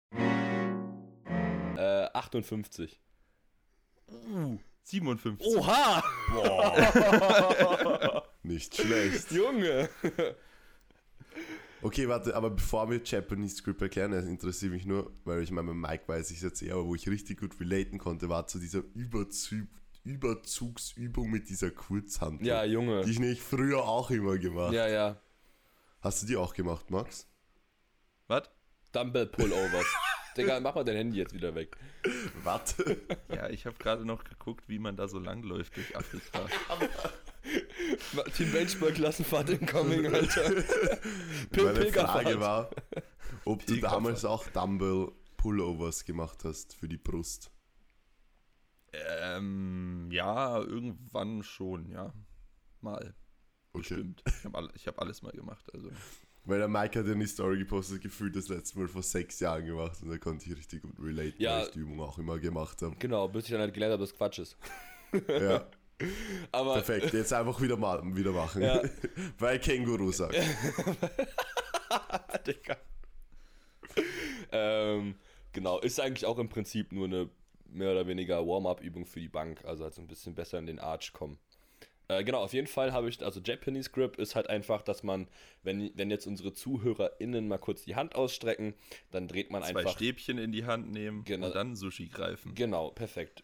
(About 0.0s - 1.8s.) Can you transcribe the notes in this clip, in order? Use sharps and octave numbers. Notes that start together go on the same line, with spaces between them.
A#2 G3 A#3 C#4 F#4
D#2 C#3 F3 A3